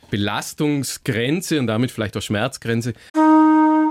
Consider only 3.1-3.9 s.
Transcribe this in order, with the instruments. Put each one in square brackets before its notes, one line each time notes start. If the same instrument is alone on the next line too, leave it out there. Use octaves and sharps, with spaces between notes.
[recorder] D#4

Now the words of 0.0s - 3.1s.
Belastungsgrenze und damit vielleicht auch Schmerzgrenze,